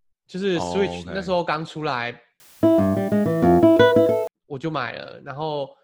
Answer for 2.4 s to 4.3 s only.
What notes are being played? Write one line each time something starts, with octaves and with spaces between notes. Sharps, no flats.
E4
G2
G3
G#3
E3
F2
E4
B4
E4
A4